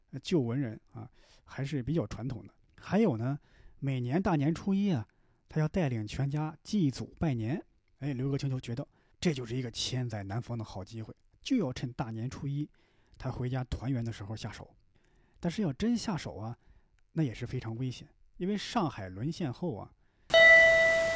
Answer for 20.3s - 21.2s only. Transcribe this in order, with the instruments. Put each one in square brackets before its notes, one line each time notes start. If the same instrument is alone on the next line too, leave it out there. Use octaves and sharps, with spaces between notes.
[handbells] E5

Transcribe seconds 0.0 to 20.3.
旧文人啊，还是比较传统的。还有呢，每年大年初一啊，他要带领全家祭祖拜年。哎，刘格清就觉得这就是一个千载难逢的好机会，就要趁大年初一他回家团圆的时候下手。但是要真下手啊，那也是非常危险，因为上海沦陷后啊。